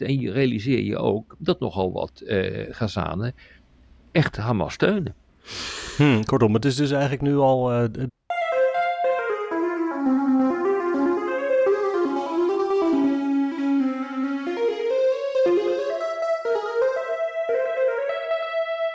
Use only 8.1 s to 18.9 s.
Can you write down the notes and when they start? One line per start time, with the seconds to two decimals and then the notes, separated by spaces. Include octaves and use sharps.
8.30 F5
8.42 E5
8.52 C5
8.74 F5
9.04 C5
9.19 A#4
9.30 G#4
9.51 E4
9.62 F4
9.77 E4
9.91 C#4
10.06 C4
10.17 C#4
10.28 C4
10.39 C4
10.50 F4
10.65 G4
10.80 F4
10.94 C#4
11.06 F4
11.17 G#4
11.28 C5
11.38 C#5
11.50 C5
11.66 G4
11.72 G#4
11.83 G4
11.94 F4
12.05 C#4
12.16 C#4
12.26 E4
12.38 F4
12.49 G4
12.59 G4
12.70 G4
12.82 E4
12.93 C#4
13.04 C#4
13.52 E4
13.58 C#4
13.80 C4
14.02 C#4
14.13 C4
14.23 C#4
14.47 F4
14.57 A#4
14.68 G#4
14.79 A#4
14.90 C5
15.12 C#5
15.35 C5
15.46 F4
15.57 G#4
15.68 C5
15.79 C#5
15.90 E5
16.00 E5
16.22 E5
16.45 A#4
16.55 G#4
16.66 A#4
16.81 C5
16.96 E5
17.49 A#4
17.54 C5
17.66 E5
17.77 C5
17.88 A#4
17.98 C#5
18.09 E5
18.21 E5
18.31 E5
18.42 E5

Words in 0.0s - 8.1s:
En je realiseer je ook dat nogal wat Gazanen echt Hamas steunen. Hmm, kortom, het is dus eigenlijk nu al uh,